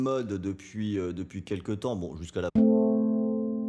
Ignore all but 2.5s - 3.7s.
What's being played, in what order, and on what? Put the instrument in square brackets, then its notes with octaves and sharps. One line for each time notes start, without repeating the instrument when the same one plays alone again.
[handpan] A3 C4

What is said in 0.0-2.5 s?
mode depuis, euh, depuis quelques temps, bon, jusqu'à la